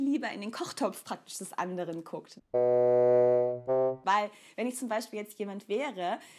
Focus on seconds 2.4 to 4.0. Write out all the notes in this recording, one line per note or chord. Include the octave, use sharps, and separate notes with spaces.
B2
C3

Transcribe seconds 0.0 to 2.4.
lieber in den Kochtopf praktisch des anderen guckt.